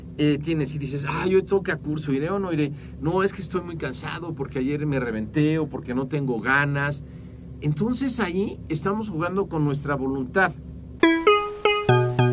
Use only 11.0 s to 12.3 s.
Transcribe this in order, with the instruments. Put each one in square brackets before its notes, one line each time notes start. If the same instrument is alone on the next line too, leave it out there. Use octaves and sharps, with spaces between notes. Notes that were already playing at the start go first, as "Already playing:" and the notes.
[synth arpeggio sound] E4
G#4
G#4
B2
B2